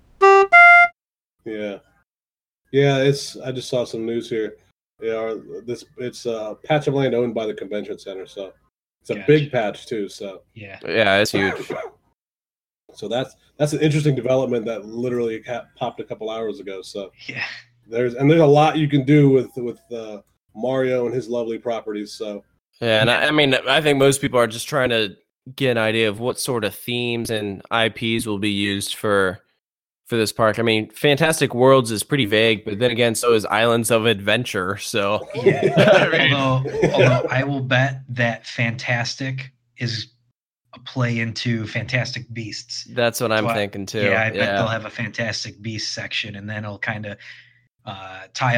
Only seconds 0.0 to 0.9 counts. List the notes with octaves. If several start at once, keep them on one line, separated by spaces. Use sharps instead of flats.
G4
F5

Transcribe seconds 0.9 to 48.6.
Yeah, yeah. It's. I just saw some news here. Yeah, this it's a patch of land owned by the convention center, so it's a Gotcha. big patch too. So, Yeah. Yeah, it's huge. so that's that's an interesting development that literally ha- popped a couple hours ago. So Yeah. there's and there's a lot you can do with with uh, Mario and his lovely properties. So Yeah, and I, I mean, I think most people are just trying to get an idea of what sort of themes and IPs will be used for for this park. I mean, Fantastic Worlds is pretty vague, but then again, so is Islands of Adventure. So Yeah. I although, although I will bet that Fantastic is a play into Fantastic Beasts. that's what I'm So I- thinking too. Yeah, I bet they'll have a Fantastic Beast section, and then it'll kind of uh, tie